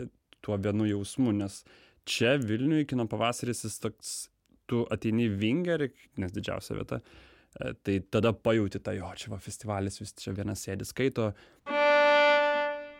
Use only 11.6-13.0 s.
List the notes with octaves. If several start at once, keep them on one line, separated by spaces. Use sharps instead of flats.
D4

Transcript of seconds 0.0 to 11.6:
tuo vienu jausmu, nes čia Vilniuje kino pavasaris jis toks tu ateini Vingerį, nes didžiausia vieta, e, tai tada pajauti tą, jo, čia va festivalis, vis čia vienas sėdi skaito,